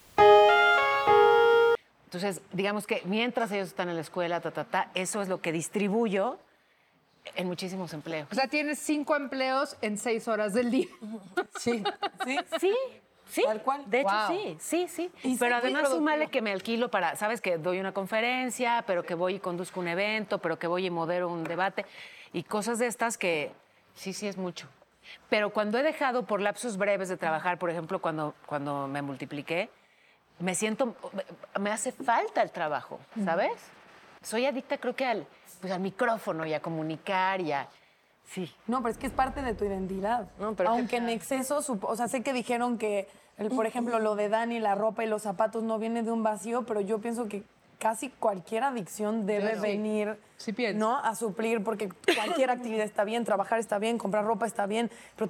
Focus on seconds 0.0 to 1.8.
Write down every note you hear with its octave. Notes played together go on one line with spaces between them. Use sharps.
G#4 D#5
F5
C#5
G#4 A#4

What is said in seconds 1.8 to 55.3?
Entonces, digamos que mientras ellos están en la escuela, ta, ta, ta, eso es lo que distribuyo en muchísimos empleos. O sea, tienes cinco empleos en seis horas del día. Sí. Sí. Sí, sí. Tal cual. De hecho, Wow. sí, sí, sí. Y pero además súmale que me alquilo para, sabes, que doy una conferencia, pero que voy y conduzco un evento, pero que voy y modero un debate y cosas de estas que sí, sí es mucho. Pero cuando he dejado por lapsos breves de trabajar, por ejemplo, cuando, cuando me multipliqué, me siento, me hace falta el trabajo, ¿sabes? Soy adicta creo que al, pues, al micrófono y a comunicar y a... Sí. No, pero es que es parte de tu identidad. No, pero Aunque en exceso, supo- o sea, sé que dijeron que, el- por ejemplo, lo de Dani, la ropa y los zapatos no viene de un vacío, pero yo pienso que casi cualquier adicción debe Claro. venir Sí pienso. ¿no? a suplir, porque cualquier actividad está bien, trabajar está bien, comprar ropa está bien, pero